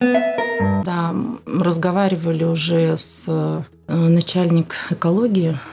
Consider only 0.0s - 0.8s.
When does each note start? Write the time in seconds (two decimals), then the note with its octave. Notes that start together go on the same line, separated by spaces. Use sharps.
0.01 B3
0.14 E5
0.38 A#4
0.60 G2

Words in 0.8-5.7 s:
да. Разговаривали уже с э, начальник экологии